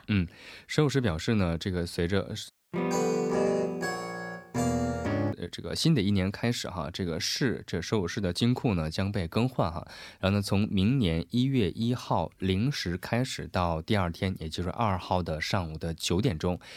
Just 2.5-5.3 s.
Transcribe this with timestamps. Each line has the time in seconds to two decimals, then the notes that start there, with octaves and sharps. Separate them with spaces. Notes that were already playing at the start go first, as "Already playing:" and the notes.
2.74 F3 G3 B3
2.91 D3 B4 G5
3.30 D2 G2 B2
3.81 A#1 C#5 F#5
4.55 E2 B2 A#3 F5
5.05 C#2 G#2 C#4 D4